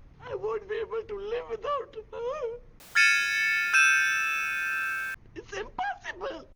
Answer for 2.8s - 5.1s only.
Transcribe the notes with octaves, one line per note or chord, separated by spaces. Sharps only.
F6 G#6 A6 C#7 D#7 E7
E6 G6 D#7 E7